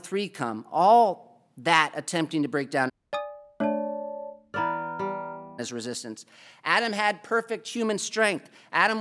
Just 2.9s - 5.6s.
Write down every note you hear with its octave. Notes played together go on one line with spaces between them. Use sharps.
D5 G#5 D#6
A3 D4 C#5 D5 A5
E3 B3 D5 A#5 F6
G3